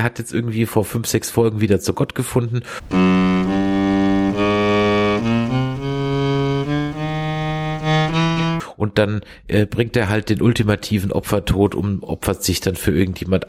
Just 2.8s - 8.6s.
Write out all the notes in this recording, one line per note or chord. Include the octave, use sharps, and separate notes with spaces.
F#2
G2
G#2
A#2
C3
C#3
D3
D#3
D#3
E3